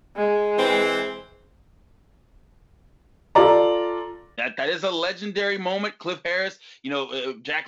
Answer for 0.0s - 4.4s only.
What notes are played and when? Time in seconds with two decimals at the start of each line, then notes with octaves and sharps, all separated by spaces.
0.16 G#3
0.58 E3 C4
3.35 F4 A4 D5 A#5